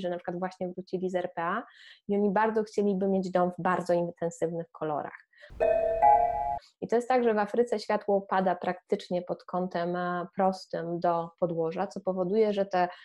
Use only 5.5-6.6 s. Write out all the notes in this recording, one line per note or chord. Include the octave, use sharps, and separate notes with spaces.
A#4 D#5 E5
F5 G#5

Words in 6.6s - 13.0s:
I to jest tak, że w Afryce światło pada praktycznie pod kątem e, prostym do podłoża, co powoduje, że te